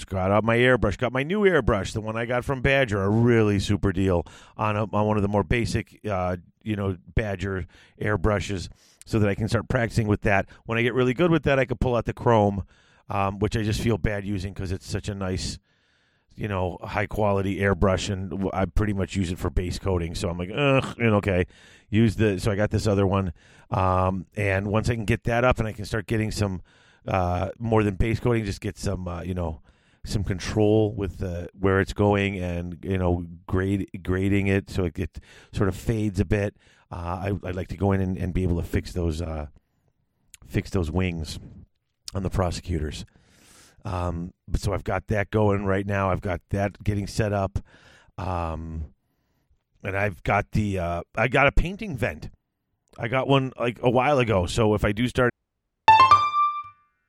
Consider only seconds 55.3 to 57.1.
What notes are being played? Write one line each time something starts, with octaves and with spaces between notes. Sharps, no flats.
A5
C6
D6